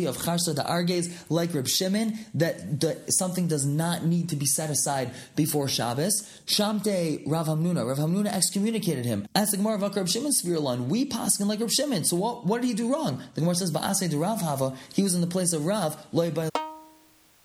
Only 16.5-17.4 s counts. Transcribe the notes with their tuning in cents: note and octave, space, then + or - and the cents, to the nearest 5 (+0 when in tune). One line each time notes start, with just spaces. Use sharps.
D#4 +15